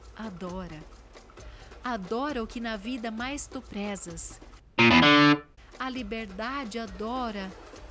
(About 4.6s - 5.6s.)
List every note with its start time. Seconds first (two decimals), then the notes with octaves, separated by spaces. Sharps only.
4.79 A#2
4.91 E2
5.03 D3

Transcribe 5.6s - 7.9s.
a liberdade adora